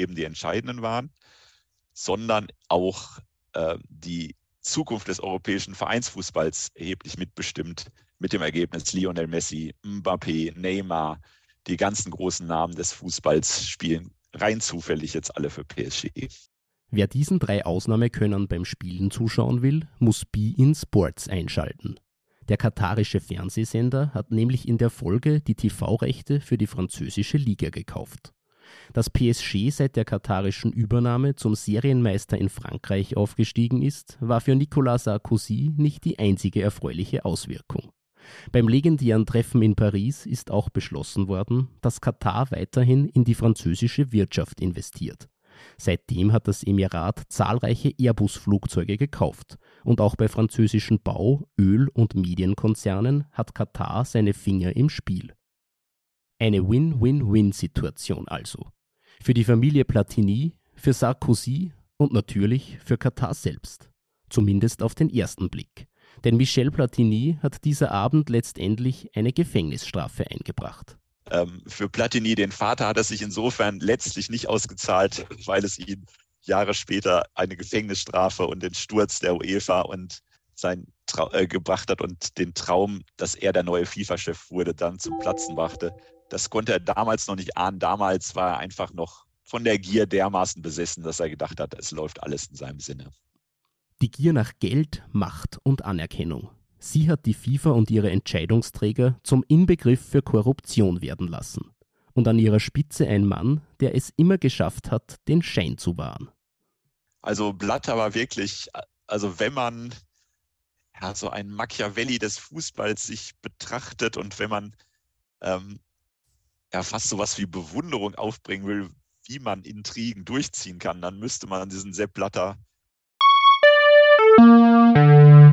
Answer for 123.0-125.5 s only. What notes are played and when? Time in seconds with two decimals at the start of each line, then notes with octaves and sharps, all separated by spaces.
123.21 C#6
123.63 D5
124.19 A4
124.38 A#3
124.95 D3